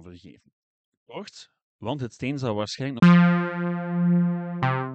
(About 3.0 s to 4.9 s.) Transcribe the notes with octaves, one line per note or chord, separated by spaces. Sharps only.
F3
C3